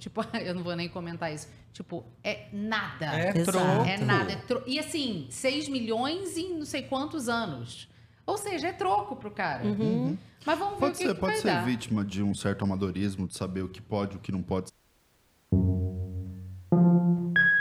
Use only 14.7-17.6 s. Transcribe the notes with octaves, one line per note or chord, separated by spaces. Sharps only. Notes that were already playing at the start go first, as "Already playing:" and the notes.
F#2
F3
G#6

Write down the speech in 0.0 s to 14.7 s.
Tipo, eu não vou nem comentar isso. Tipo, é nada. É troco. É nada. é tro- E assim, 6 milhões em não sei quantos anos. Ou seja, é troco pro cara. Mas vamos ver Pode o que, ser, que pode vai ser dar. vítima de um certo amadorismo, de saber o que pode e o que não pode